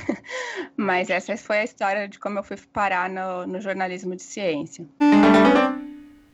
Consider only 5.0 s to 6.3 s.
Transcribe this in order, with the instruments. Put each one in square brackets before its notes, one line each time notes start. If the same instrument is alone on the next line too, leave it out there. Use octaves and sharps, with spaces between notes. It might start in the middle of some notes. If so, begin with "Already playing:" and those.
Already playing: [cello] D4
[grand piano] G#3
G3 A3
G3 A3
B3 C#4
C4 D4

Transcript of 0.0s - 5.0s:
mas essa foi a história de como eu fui parar no, no jornalismo de ciência.